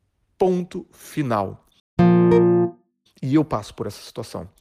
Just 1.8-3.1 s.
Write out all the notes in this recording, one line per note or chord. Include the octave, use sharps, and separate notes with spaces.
A#2 F3
A#4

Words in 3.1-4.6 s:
E eu passo por essa situação.